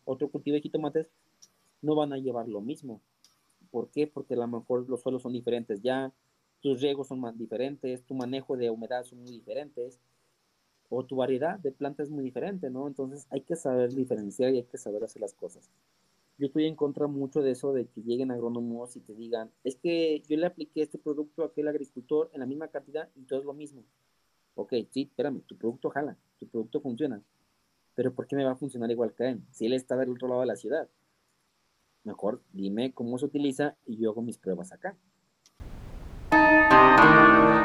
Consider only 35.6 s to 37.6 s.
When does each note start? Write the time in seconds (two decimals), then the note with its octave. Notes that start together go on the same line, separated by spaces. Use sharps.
36.32 D#4 A5
36.71 C3 D4 D#5
36.98 A2 D#3 D4
37.49 D#4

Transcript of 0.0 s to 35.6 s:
otro cultivo de jitomates, no van a llevar lo mismo. ¿Por qué? Porque a lo mejor los suelos son diferentes ya, tus riegos son más diferentes, tu manejo de humedad son muy diferentes, o tu variedad de plantas es muy diferente, ¿no? Entonces hay que saber diferenciar y hay que saber hacer las cosas. Yo estoy en contra mucho de eso, de que lleguen agrónomos y te digan, es que yo le apliqué este producto a aquel agricultor en la misma cantidad y todo es lo mismo. Ok, sí, espérame, tu producto jala, tu producto funciona, pero ¿por qué me va a funcionar igual que él? Si él está del otro lado de la ciudad. Mejor dime cómo se utiliza y yo hago mis pruebas acá.